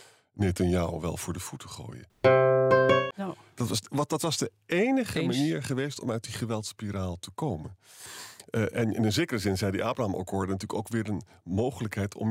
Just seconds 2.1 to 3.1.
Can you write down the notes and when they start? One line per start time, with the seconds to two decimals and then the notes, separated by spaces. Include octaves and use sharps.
2.24 C3
2.71 C5
2.89 C#5